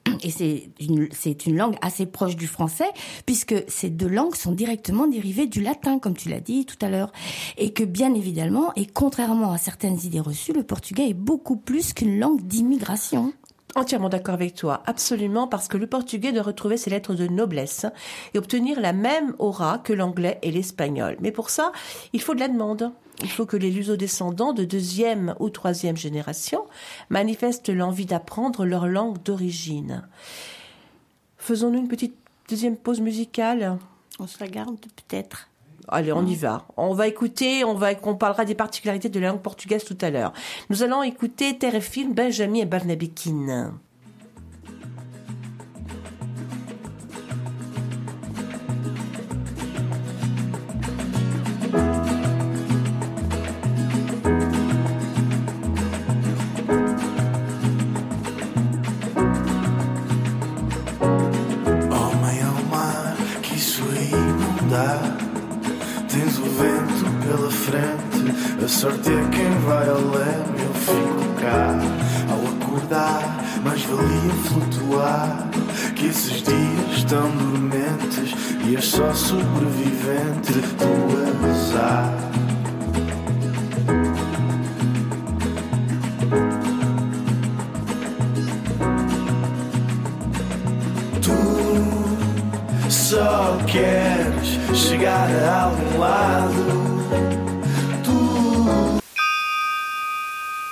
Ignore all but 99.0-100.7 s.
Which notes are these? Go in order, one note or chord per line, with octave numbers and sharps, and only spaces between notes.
D#6 G6 D7 D#7